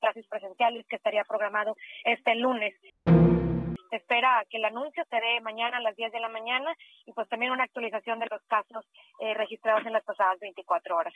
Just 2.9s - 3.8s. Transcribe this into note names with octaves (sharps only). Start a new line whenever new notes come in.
C2 E3 F3 A#3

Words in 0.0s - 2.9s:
clases presenciales que estaría programado este lunes.